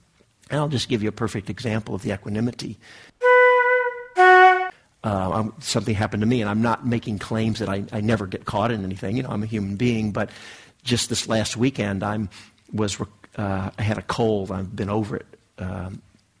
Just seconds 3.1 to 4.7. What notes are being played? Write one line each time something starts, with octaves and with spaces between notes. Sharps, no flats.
B4
F#4